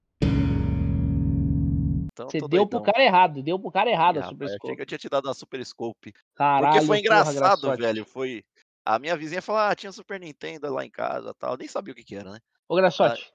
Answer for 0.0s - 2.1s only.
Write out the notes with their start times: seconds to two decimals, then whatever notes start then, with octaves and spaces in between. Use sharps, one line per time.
0.22 D#1 C#2 F#2 C#3